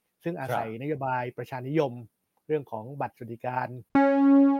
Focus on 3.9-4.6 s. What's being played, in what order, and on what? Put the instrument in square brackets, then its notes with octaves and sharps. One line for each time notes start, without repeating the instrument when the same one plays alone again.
[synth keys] C#4